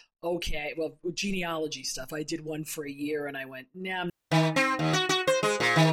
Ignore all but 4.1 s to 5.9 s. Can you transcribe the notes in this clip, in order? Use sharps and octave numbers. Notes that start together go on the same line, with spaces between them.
D#3
C4
D#2
F#4
F#4
C5
G#3
A#2
D#3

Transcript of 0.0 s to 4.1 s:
okay, well, genealogy stuff, I did one for a year and I went, nah, I'm